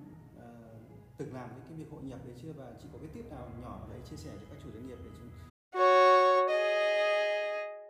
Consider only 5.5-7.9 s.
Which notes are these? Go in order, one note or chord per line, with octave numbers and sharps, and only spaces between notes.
F#4 C#5
G#4 D#5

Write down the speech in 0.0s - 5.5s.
uh, từng làm cái, cái việc hội nhập đấy chưa? Và chị có cái tip nào nhỏ đấy chia sẻ cho các chủ doanh nghiệp để chúng